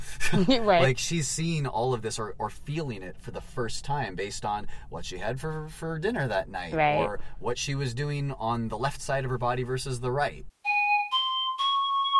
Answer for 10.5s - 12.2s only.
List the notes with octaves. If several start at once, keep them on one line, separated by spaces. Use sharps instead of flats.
G#5
C6
C#6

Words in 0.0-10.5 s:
don't know. Right. like she's seeing all of this or, or feeling it for the first time based on what she had for, for dinner that night Right. or what she was doing on the left side of her body versus the right,